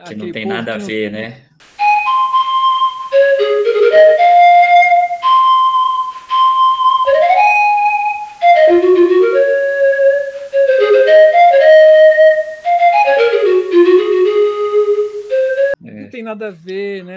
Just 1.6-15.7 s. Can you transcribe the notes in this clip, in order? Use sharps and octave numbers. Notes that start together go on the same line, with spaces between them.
G#5
C6
C6
C#5
G#4
A#4
G#4
A#4
D#5
F5
C6
C6
C#5
D#5
F5
F#5
G#5
F5
D#5
F4
F#4
F4
F#4
A#4
C#5
C#5
C5
G#4
C5
D#5
F5
C#5
D#5
F5
F5
G#5
C#5
A#4
G#4
F#4
F4
F#4
G#4
F#4
G#4
C5
C#5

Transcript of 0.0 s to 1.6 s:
Que não tem nada a ver, né?